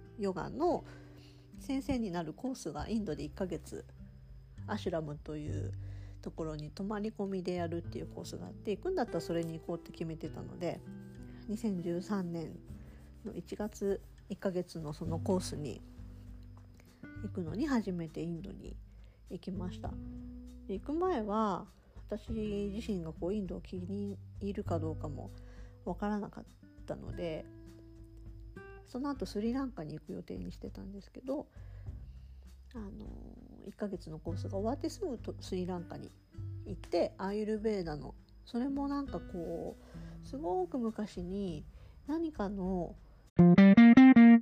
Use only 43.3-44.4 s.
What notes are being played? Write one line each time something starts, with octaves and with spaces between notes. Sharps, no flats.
F3
G3
A#3
C4
A#3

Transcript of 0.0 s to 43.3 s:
ヨガの 先生になるコースがインドで1ヶ月 アシュラムというところに泊まり込みでやるっていうコースがあって行くんだったらそれに行こうって決めてたので 2013年 の1月1ヶ月のそのコースに 行くのに初めてインドに行きました。で行く前は私自身がこうインドを気に入るかどうかも分からなかったのでその後スリランカに行く予定にしてたんですけどあの 1ヶ月のコースが終わってすぐとスリランカに 行ってアーユルベーダのそれもなんかこうすごく昔に何かの